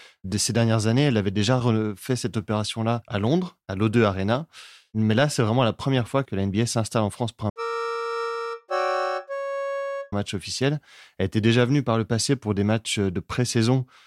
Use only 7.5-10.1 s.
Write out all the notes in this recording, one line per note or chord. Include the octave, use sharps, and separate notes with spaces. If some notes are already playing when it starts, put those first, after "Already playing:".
A#4 D6 E6
F#4 C#5 D5 G5 E6
C#5